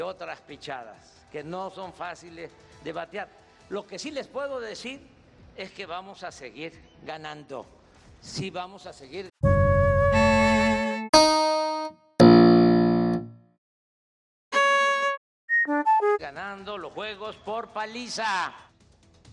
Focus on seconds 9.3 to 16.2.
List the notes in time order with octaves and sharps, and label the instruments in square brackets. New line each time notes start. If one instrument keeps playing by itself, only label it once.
[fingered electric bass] F1 G2 D3 [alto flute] C#5
[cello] A3 A4
[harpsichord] D#4
A#1
[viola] C#5
[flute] A#6
D4
A5
G#4